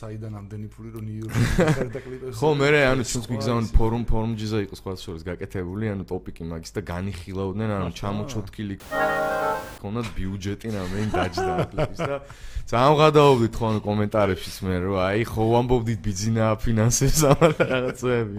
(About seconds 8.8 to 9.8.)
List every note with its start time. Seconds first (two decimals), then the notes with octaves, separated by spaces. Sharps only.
8.91 D#3 G#3 C#4 D#5
9.00 C#5
9.08 D#5
9.29 C5
9.41 A4
9.53 C5